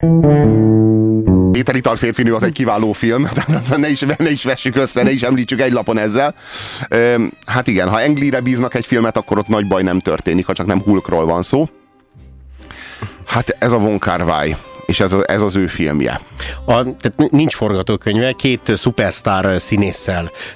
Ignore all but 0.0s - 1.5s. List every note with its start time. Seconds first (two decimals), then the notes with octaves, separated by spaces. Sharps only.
0.03 E3
0.24 D3
0.44 A2
1.27 F#2